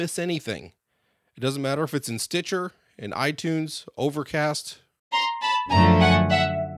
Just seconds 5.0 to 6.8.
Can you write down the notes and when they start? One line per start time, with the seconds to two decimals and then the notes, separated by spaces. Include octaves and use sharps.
5.13 A#5 C6
5.42 A5 B5
5.71 F#2 D3 F3 A3 G#5 A#5
6.01 F#5 G#5
6.31 E5 F#5